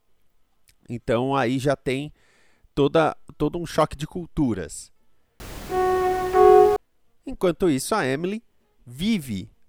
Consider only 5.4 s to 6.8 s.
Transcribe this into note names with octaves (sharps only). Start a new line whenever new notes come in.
F#4
F#4 G#4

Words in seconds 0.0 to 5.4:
Então aí já tem toda, todo um choque de culturas.